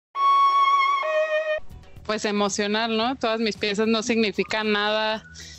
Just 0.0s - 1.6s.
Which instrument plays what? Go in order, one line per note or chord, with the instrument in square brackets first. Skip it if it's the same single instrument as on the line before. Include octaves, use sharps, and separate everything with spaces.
[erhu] C#6
D#5